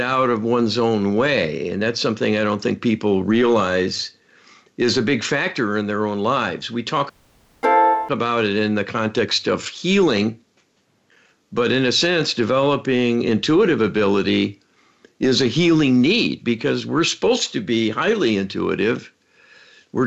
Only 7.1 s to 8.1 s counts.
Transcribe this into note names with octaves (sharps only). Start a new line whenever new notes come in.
E4 A4 C5 F5